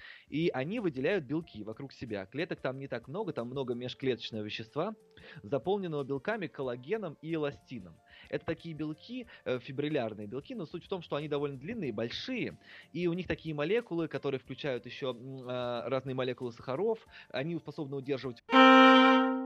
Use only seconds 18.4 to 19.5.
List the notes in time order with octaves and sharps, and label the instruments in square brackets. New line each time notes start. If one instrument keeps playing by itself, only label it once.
[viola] C4 A#4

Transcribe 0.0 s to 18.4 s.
И они выделяют белки вокруг себя. Клеток там не так много, там много межклеточного вещества, заполненного белками белками, коллагеном и эластином. Это такие белки, э, фибриллярные белки, но суть в том, что они довольно длинные, большие, и у них такие молекулы, которые включают еще э, разные молекулы сахаров, они способны удерживать